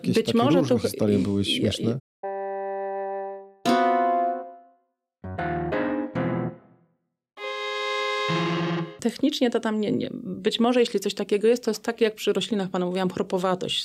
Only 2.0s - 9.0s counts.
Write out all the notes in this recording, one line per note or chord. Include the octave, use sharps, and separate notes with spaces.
G3
B3 C4 F4 F#4
F#2
D#2 F3 F4 F#5
B3 D4 D#4 G#4 C5 D#5
B2 E3 F3 G#3 B3 C4
G#4 C5
E3 F3